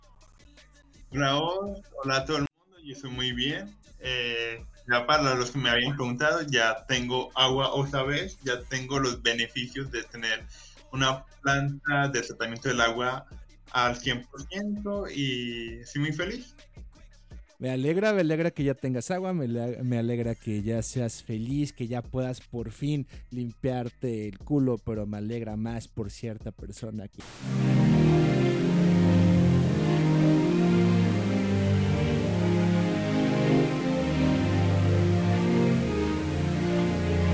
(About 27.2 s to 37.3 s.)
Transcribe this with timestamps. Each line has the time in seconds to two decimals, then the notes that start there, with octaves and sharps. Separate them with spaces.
27.37 C3 D#3 G3 A#3
27.74 D#2 D#3 G3 A#3 F4
28.10 C3 G3 C4 F4
28.46 D3 F3 G#3 D#4
28.82 G2 F3 C4 D#4
29.18 F2 C3 F3
29.54 D#3 G#3 D4 F4
29.90 D#3 G3 C4 D#4
30.27 C3 F3 A#3 F4
30.63 G#2 F3 A#3 F4
30.99 G#2 G3 C4
31.35 G2 D3 G3
31.72 D#2 D3 G3 A#3 D4
32.07 G#2 F3 G#3
32.44 G#2 F3 G#3
32.80 D#3 G#3 C4 D#4
33.16 C3 D#3 G#3 C4 F4
33.52 D3 F3 C4
33.88 D#2 D#3 G3 C4 D#4
34.24 G2 D3 F3 C4
34.61 G2 D3 F3
34.97 G#2 F3 A#3 D4
35.33 C3 F3 A#3
35.69 D#2 D#3 G#3 D#4
36.05 F2 D3 F3
36.42 A#2 F3 G#3 D4
36.78 F2 D3 G#3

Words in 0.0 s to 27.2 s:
Raúl, hola a todo el mundo, yo estoy muy bien. Eh, ya para los que me habían preguntado, ya tengo agua otra vez, ya tengo los beneficios de tener una planta de tratamiento del agua al 100% y estoy muy feliz. Me alegra, me alegra que ya tengas agua, me, alegra que ya seas feliz, que ya puedas por fin limpiarte el culo, pero me alegra más por cierta persona que